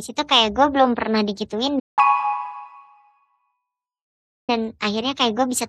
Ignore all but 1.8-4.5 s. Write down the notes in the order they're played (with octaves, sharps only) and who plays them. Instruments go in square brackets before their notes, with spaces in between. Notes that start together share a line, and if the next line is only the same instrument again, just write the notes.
[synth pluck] G#5 B5 C#6 D#7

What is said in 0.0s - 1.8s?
di situ kayak gue belum pernah digituin